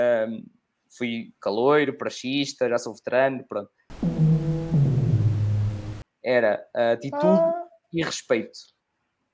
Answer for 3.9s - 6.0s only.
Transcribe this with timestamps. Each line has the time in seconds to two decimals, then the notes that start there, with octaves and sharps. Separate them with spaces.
4.03 E3
4.18 D#3
4.32 E3
4.74 C#3
4.85 B2
4.98 A#2
5.10 G#2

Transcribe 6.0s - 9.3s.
Era atitude Ah, e respeito.